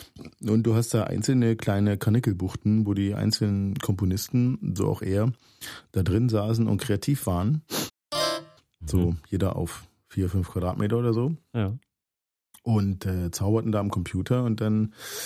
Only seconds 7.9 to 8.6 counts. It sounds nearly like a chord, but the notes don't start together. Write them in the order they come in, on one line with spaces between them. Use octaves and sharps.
D4 F4 D#5 C5 E4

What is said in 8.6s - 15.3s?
So jeder auf vier, fünf Quadratmeter oder so. Ja. Und äh, zauberten da am Computer und dann